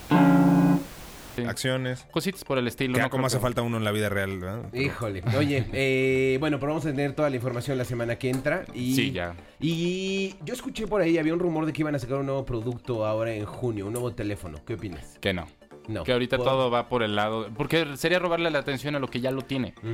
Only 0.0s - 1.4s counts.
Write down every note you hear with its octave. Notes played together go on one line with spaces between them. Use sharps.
D3 F3 C#4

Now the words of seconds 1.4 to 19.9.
acciones. Cositas por el estilo. Que ¿no? ya como hace que- falta uno en la vida real. Híjole. Oye, eh, bueno, pero vamos a tener toda la información la semana que entra. Y, Sí, ya. Y yo escuché por ahí, había un rumor de que iban a sacar un nuevo producto ahora en junio, un nuevo teléfono. ¿Qué opinas? Que no. No. Que ahorita todo va por el lado. Porque sería robarle la atención a lo que ya lo tiene.